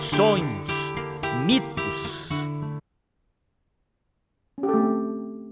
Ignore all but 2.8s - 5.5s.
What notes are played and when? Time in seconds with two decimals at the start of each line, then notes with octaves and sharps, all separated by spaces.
4.58 C#4
4.63 G4
4.69 A4
4.74 A3
4.79 C4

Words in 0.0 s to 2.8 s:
sonhos, mitos,